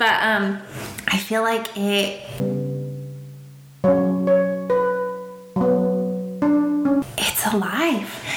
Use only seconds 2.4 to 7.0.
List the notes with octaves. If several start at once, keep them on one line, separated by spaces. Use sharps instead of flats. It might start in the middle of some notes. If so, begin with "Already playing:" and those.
Already playing: C#3 G3 B3
F#3 C#4 C#5
C#5
B4
F#3 B3
D4
C#4